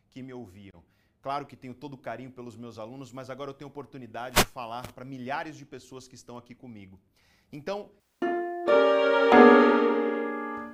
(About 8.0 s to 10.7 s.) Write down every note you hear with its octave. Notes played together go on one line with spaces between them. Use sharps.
F4
C#4 G4 A#4 D5
A#3 B3 D4 G#4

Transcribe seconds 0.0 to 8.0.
que me ouviam. Claro que tenho todo o carinho pelos meus alunos, mas agora eu tenho oportunidade de falar para milhares de pessoas que estão aqui comigo. Então,